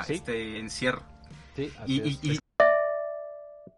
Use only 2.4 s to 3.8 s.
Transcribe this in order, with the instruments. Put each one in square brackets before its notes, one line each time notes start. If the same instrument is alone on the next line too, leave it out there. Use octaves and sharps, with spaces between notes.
[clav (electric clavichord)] D5 [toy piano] E5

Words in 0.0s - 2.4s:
Sí. Este encierro. Sí, así Y, y- es. y- Es